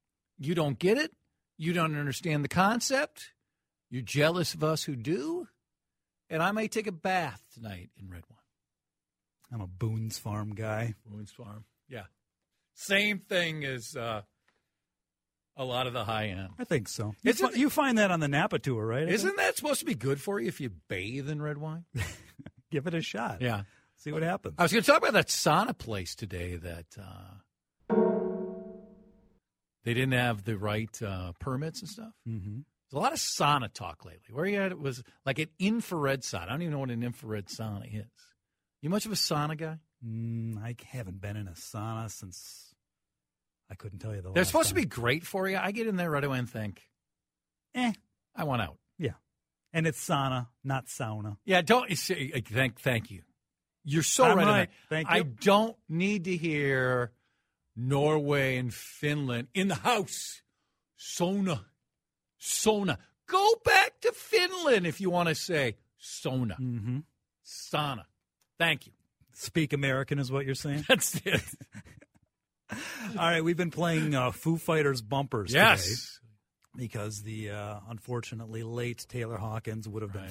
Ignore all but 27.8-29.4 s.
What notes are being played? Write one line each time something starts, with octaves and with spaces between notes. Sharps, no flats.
F#3 G#3 A3 A#4